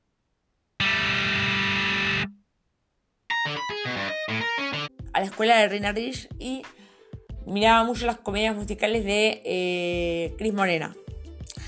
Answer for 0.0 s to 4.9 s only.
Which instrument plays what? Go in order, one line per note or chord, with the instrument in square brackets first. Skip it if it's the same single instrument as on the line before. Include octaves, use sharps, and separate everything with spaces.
[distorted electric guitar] G3 A3
A#5
D3
B5
G#4
B2
G2
D#5
A2
A#4
C#4
D3